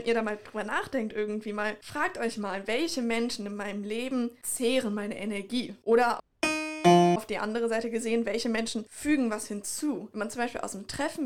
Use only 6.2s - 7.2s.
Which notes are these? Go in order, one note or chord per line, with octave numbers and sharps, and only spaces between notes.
D#4
F3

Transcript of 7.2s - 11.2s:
auf die andere Seite gesehen, welche Menschen fügen was hinzu? Wenn man zum Beispiel aus einem Treffen